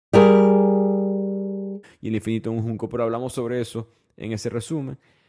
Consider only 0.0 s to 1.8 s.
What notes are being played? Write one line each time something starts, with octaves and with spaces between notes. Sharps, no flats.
G3 G#4 A#4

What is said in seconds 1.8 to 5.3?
y el infinito en un junco, pero hablamos sobre eso en ese resumen.